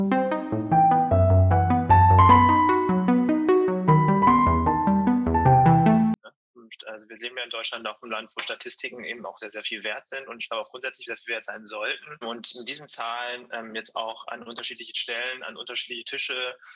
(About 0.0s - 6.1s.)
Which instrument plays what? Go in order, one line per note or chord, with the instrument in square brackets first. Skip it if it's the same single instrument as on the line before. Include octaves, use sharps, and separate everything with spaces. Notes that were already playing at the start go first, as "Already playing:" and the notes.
Already playing: [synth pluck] G3
C4
D#4
A2
[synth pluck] E3 [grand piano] G5
[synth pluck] B3
[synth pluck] F#2 [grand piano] E5
[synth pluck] F#2
[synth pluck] E3 [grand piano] F#5
[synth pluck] B3
[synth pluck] F#2 [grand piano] A5
[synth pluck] F#2
[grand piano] C6
[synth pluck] B3 [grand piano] B5
[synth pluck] D#4
F#4
F#3
B3
D#4
F#4
F#3
[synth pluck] D#3 [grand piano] B5
[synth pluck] G3
[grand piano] B5
[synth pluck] B3 [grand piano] C6
[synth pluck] E2
[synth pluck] D#3 [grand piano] A5
[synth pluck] G3
B3
E2
[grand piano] A5
[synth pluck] C3 [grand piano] G5
[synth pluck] E3
A3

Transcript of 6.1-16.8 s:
Ne? also wir leben ja in Deutschland auf einem Land, wo Statistiken eben auch sehr, sehr viel wert sind und ich glaube auch grundsätzlich sehr viel wert sein sollten. Und mit diesen Zahlen ähm, jetzt auch an unterschiedliche Stellen, an unterschiedliche Tische,